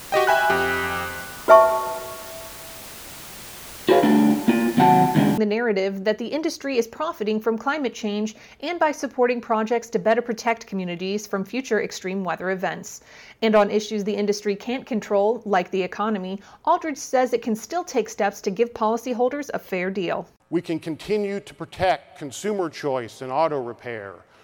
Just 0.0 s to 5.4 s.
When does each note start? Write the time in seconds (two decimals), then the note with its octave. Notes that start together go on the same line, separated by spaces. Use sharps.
0.12 F#4 G4 D#5 G5
0.27 E5 G5 G#5 B5 F#6
0.50 F2 G4
1.48 F#4 B4 E5 A5 C#6
3.89 F#4 G#4 B4 C#5 F5
4.03 D3 G3 A3 D4
4.48 A#3 F4
4.77 D#2 C3 F#3 F#5 A5
5.15 D#2 G#2 C#3 G#3 D4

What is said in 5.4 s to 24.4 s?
the narrative that the industry is profiting from climate change, and by supporting projects to better protect communities from future extreme weather events. And on issues the industry can't control, like the economy, Alldredge says it can still take steps to give policyholders a fair deal. We can continue to protect consumer choice in auto repair